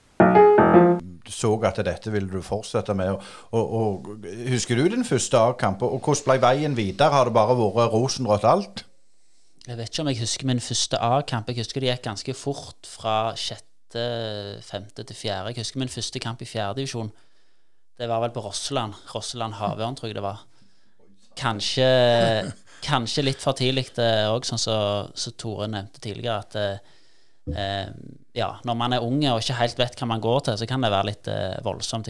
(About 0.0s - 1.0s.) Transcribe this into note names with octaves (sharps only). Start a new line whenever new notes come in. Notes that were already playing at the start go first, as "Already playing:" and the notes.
B1
G#4
E1
F3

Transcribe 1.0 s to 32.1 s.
så at dette ville du fortsette med, og, og, og husker du din første A-kamp, og hvordan ble veien videre? Har det bare vært rosenrødt alt? Jeg vet ikke om jeg husker min første A-kamp. Jeg husker det gikk ganske fort fra sjette, femte til fjerde. Jeg husker min første kamp i fjerdedivisjon. Det var vel på Rosseland. Rosseland Havørn, tror jeg det var. Kanskje, kanskje litt for tidlig òg, sånn som så Tore nevnte tidligere. at uh, eh, ja, når man er unge og ikke helt vet hva man går til, så kan det være litt eh, voldsomt.